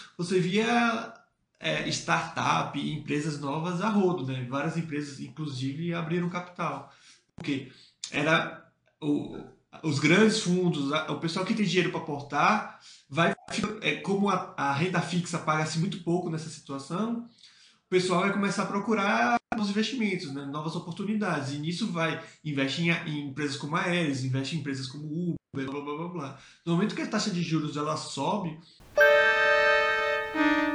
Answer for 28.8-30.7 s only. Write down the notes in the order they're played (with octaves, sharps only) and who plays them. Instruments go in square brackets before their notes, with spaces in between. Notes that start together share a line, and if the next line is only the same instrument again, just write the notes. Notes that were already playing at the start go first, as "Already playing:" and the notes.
[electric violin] A4 D#5 [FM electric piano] D5 G6
[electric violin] D4 D#4